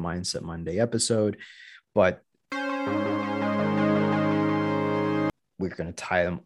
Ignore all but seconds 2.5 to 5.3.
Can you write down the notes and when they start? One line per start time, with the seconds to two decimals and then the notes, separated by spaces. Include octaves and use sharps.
2.52 C#4 C5
2.69 C#4
2.87 G#2
3.06 G#2
3.23 C#4
3.41 G#3
3.59 D#3
3.77 G#3
3.95 D#3
4.12 G#3
4.31 C#4
4.49 C#4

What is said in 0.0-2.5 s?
mindset Monday episode, but